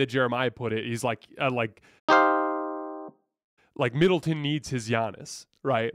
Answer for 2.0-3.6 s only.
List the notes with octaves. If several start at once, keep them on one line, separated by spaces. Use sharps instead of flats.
D#4 G4 C5 F5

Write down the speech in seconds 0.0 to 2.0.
Jeremiah put it, he's like uh, like